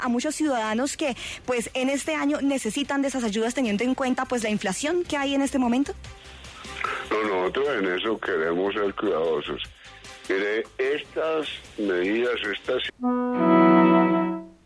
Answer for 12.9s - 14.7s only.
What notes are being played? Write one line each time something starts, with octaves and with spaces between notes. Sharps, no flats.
B3
F#3 E4